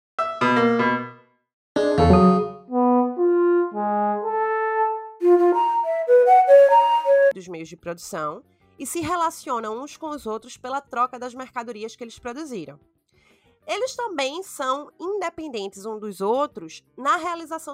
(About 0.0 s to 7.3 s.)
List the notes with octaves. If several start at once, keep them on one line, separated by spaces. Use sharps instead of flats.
E5
B2
A#3
B2
G#3 D4
E2 C#3 A4
F#3 D#6
B3
F4
G#3
A4
F4
F4
A#5
E5
B4
F#5
C#5
A#5
C#5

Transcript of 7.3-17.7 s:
dos meios de produção e se relacionam uns com os outros pela troca das mercadorias que eles produziram. Eles também são independentes uns dos outros na realização